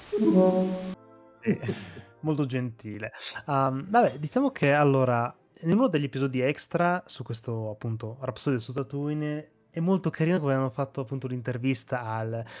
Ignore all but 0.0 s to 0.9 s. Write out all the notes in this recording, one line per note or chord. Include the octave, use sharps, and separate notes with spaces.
G#4
A3
E4
F#3